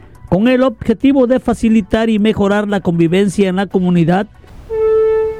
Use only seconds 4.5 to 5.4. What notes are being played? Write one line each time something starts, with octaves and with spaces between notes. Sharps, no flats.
A4